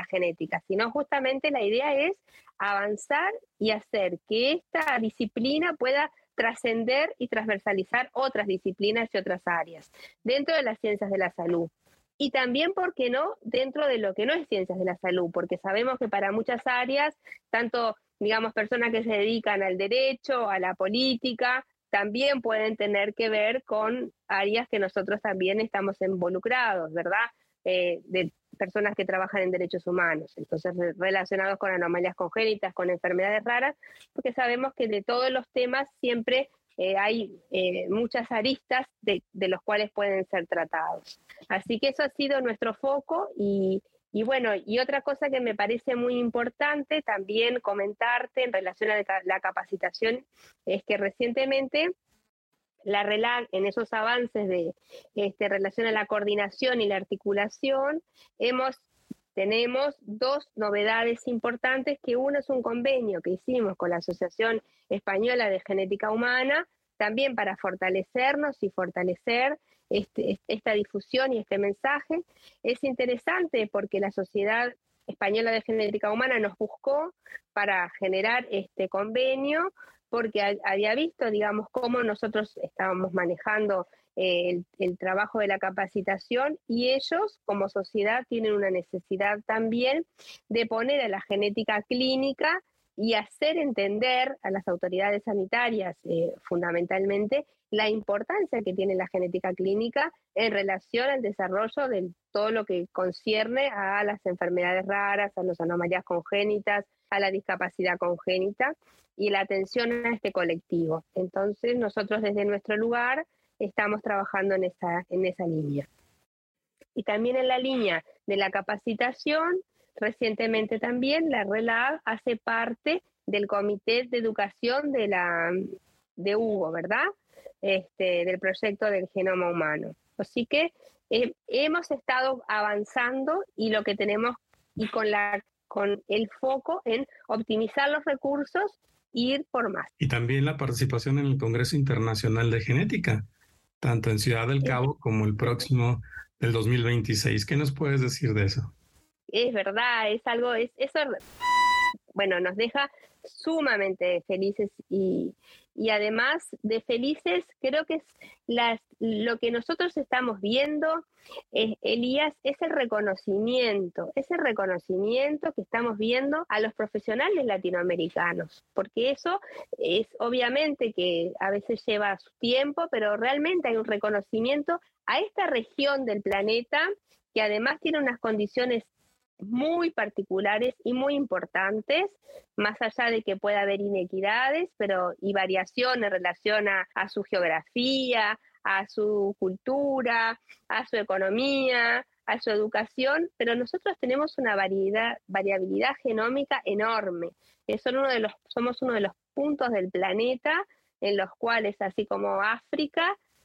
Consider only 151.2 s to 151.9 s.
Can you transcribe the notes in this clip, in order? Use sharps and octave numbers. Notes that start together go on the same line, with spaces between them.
B5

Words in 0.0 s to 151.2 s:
genética, sino justamente la idea es avanzar y hacer que esta disciplina pueda trascender y transversalizar otras disciplinas y otras áreas dentro de las ciencias de la salud y también, ¿por qué no?, dentro de lo que no es ciencias de la salud, porque sabemos que para muchas áreas, tanto, digamos, personas que se dedican al derecho, a la política, también pueden tener que ver con áreas que nosotros también estamos involucrados, ¿verdad? Eh, de personas que trabajan en derechos humanos, entonces relacionados con anomalías congénitas, con enfermedades raras, porque sabemos que de todos los temas siempre eh, hay eh, muchas aristas de, los cuales pueden ser tratados. Así que eso ha sido nuestro foco y, bueno, y otra cosa que me parece muy importante también comentarte en relación a la capacitación es que recientemente la RELAC, en esos avances de este, relación a la coordinación y la articulación, hemos tenemos dos novedades importantes, que uno es un convenio que hicimos con la Asociación Española de Genética Humana, también para fortalecernos y fortalecer este, esta difusión y este mensaje. Es interesante porque la Sociedad Española de Genética Humana nos buscó para generar este convenio porque había visto, digamos, cómo nosotros estábamos manejando el, trabajo de la capacitación y ellos como sociedad tienen una necesidad también de poner a la genética clínica y hacer entender a las autoridades sanitarias eh, fundamentalmente la importancia que tiene la genética clínica en relación al desarrollo de todo lo que concierne a las enfermedades raras, a las anomalías congénitas, a la discapacidad congénita y la atención a este colectivo. Entonces nosotros desde nuestro lugar estamos trabajando en esa, en esa línea. Y también en la línea de la capacitación, recientemente también la RELAB hace parte del Comité de Educación de, la, de Hugo, ¿verdad? Este, del proyecto del genoma humano. Así que eh, hemos estado avanzando y lo que tenemos y con, la, con el foco en optimizar los recursos ir por más. Y también la participación en el Congreso Internacional de Genética, tanto en Ciudad del Cabo como el próximo del 2026. ¿Qué nos puedes decir de eso? Es verdad, es algo, es, eso,